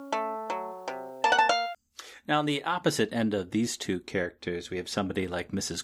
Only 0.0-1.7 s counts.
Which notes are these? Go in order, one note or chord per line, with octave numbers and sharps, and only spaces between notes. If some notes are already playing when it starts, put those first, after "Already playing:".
Already playing: C#4
A3
F#3
C3
A#3 A5
F#5
A5
F5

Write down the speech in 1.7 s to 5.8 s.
Now, on the opposite end of these two characters, we have somebody like Mrs.